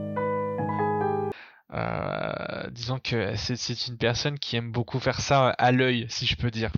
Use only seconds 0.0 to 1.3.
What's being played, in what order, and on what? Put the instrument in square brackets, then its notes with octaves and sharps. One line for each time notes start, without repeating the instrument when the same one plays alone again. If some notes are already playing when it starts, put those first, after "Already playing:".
Already playing: [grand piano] G#2 D#3 D5
B4 B5
G#2 D#3 G#5
B5
G#4 G#5
G4 G5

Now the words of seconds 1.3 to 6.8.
euh, disons que c'est une personne qui aime beaucoup faire ça à l'œil, si je peux dire.